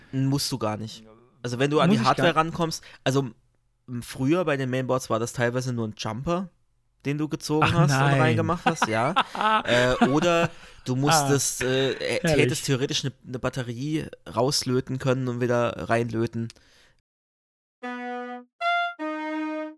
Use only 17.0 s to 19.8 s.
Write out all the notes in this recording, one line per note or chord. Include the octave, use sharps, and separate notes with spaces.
B3
F5
D#4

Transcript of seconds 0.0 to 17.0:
Musst du gar nicht. Also wenn du an Muss die ich Hardware rankommst, also früher bei den Mainboards war das teilweise nur ein Jumper, den du gezogen Ach, hast nein. und reingemacht hast, ja. äh, oder du musstest, äh, äh, hättest theoretisch eine ne Batterie rauslöten können und wieder reinlöten.